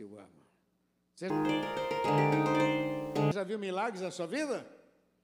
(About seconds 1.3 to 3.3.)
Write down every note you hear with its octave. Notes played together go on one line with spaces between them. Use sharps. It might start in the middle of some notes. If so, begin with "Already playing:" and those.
Already playing: D#3 G#3 D#4 F4 G#4
C5 D5
A#4
C5
A#4
D3 G#3 G#4
G4
D#4
C5
D5
C5
D3 G#3